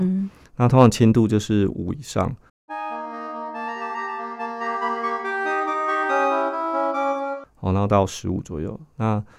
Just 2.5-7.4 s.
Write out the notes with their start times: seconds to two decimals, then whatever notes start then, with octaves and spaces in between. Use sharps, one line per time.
2.69 D#4 G#5
2.91 A#3
3.12 D#4
3.33 A#3
3.54 A#3 A5
3.68 A#5
3.76 G4
3.81 A5
3.94 G4 A#5
4.08 A5
4.18 A#3
4.39 A#3 A5
4.60 G4 A#5
4.81 A#3 B5
5.03 G4 C#6
5.24 G4 D6
5.45 D#4 D#6
5.67 D#4 D6
5.88 G4 C#6
6.09 C#4 D#6
6.31 E4
6.52 E4
6.73 C#4
6.94 C#4 D6
7.16 C#4